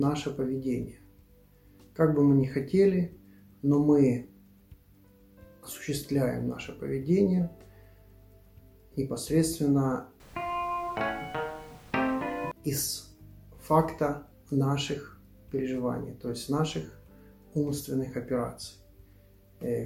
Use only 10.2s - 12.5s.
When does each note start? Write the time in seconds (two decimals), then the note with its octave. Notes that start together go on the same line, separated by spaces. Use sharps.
10.36 F4
10.97 A2 C#4 F#5
11.35 D#3
11.94 A3 C4 D#4 G4
12.21 D4 F4 B4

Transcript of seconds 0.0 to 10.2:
наше поведение. Как бы мы ни хотели, но мы осуществляем наше поведение непосредственно